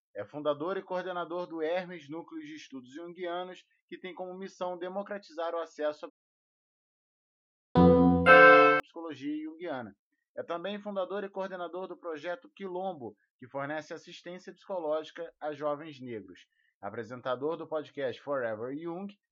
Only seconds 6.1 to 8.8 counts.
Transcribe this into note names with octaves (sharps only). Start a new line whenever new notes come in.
F2 B3
D3 A4 C5 F5 F#5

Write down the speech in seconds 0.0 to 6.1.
É fundador e coordenador do Hermes Núcleo de Estudos Junguianos, que tem como missão democratizar o acesso à